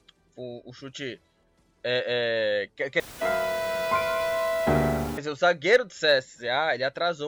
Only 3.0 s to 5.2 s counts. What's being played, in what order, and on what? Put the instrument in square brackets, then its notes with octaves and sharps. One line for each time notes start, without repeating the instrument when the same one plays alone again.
[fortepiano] F#2 F5 [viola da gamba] B4 [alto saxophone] E5
[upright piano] C6 F6 D7
[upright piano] D2 [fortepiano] G2 A#2 C#3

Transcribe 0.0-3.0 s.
O, o chute é, é, quer, quer